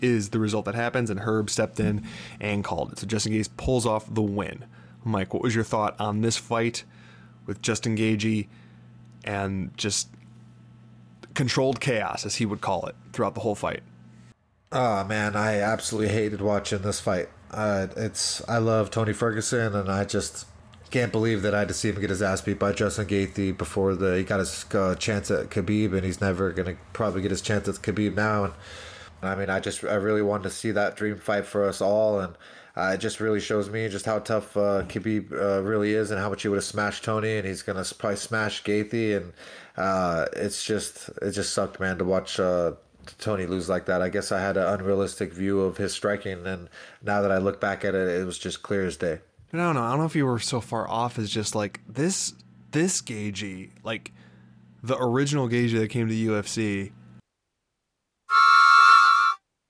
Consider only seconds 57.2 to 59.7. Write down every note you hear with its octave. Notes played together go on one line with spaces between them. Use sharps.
C#6 D6 E6 F6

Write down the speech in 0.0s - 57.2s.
is the result that happens, and Herb stepped in and called it. So Justin Gaethje pulls off the win. Mike, what was your thought on this fight with Justin Gaethje and just controlled chaos, as he would call it, throughout the whole fight? Oh man, I absolutely hated watching this fight. Uh, it's I love Tony Ferguson, and I just can't believe that I had to see him get his ass beat by Justin Gaethje before the he got his uh, chance at Khabib, and he's never gonna probably get his chance at Khabib now. And I mean, I just I really wanted to see that dream fight for us all, and uh, it just really shows me just how tough uh, Khabib uh, really is, and how much he would have smashed Tony, and he's gonna probably smash Gaethje, and uh, it's just it just sucked, man, to watch. Tony lose like that. I guess I had an unrealistic view of his striking, and now that I look back at it, it was just clear as day. I don't know. I don't know if you were so far off as just like this. This Gaethje, like the original Gaethje that came to UFC,